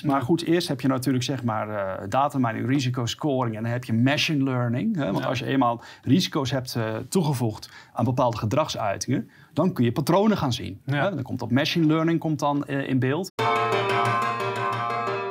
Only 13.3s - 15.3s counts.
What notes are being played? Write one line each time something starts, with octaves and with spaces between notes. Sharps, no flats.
A#2 A4
A#3
G3
A#2
A#2
A#3
G3
A#2
A#2
A#3
G3